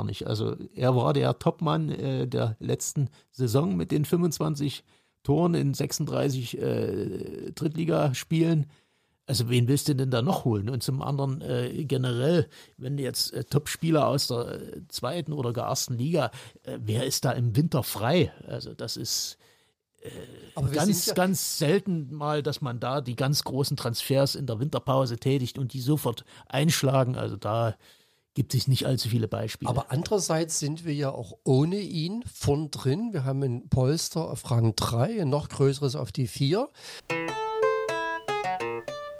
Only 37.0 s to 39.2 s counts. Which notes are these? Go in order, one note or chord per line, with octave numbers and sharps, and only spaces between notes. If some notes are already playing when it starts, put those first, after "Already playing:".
E3
A4
C5
E4
G#4
F#3
A#2
D5